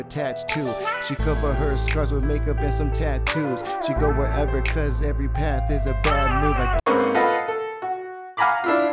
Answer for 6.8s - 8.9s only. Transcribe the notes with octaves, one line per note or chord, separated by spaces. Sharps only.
G#2 A#3 C4 C#4 B4 C#6
F4 A4 B4 D#5 F5 F#5
A4
F#4
F5 F#5 G#5 A#5 B5 D6
D4 E4 F4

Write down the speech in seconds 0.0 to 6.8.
attach to. She cover her scars with makeup and some tattoos. She go wherever, cause every path is a bad move. I